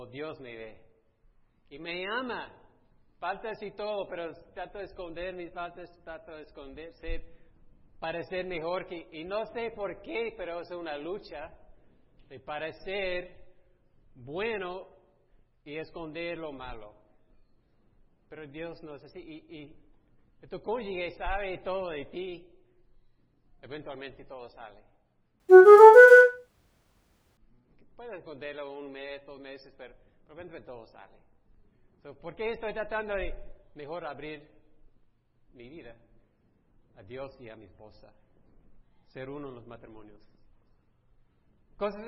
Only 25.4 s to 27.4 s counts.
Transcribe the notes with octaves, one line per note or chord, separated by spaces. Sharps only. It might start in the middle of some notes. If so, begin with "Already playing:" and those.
F#4
G#4
A4
B4
B4